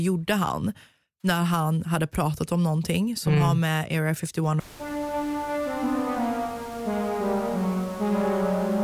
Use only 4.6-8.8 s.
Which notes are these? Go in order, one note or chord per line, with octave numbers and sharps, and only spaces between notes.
D4
D4
D4
C4
B3
B3
A#3
G#3
G3
F#3
G#3
G3
F#3